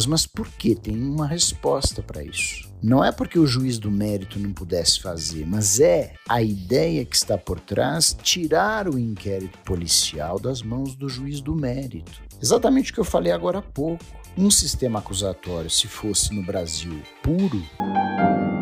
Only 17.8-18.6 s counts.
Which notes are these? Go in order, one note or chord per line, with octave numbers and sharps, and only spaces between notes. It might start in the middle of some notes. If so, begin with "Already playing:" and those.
Already playing: G2 G3 A#3 G#5
G5
G1 F2 D#3 G3 F5